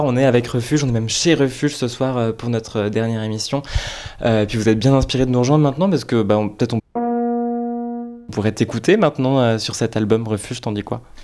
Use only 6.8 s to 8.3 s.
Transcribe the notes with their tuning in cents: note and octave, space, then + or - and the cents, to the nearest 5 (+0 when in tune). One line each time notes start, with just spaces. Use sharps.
A#3 +35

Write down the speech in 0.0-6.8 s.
On est avec Refuge, on est même chez Refuge ce soir pour notre dernière émission. et puis vous êtes bien inspiré de nous rejoindre maintenant parce que bah, peut-être on